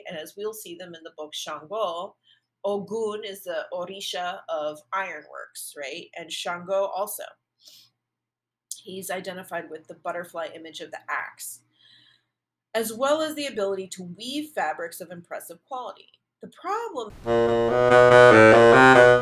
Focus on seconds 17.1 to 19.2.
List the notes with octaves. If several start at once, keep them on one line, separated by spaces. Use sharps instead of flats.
A#2
A#2
B2
B2
B2
A2
A#2
C3
B2